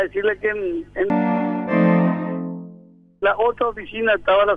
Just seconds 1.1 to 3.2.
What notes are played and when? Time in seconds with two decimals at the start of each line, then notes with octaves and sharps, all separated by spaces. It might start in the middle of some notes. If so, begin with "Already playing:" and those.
Already playing: F#3 A#3 D4
1.67 F3 A3 C4 D#4 C5 D5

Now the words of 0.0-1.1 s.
decirle que en, en